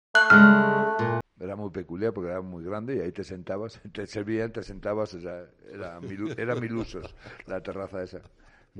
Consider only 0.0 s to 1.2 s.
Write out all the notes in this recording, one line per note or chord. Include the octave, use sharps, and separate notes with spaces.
A3 F#6
C#3 G3 G#3 F6
A#2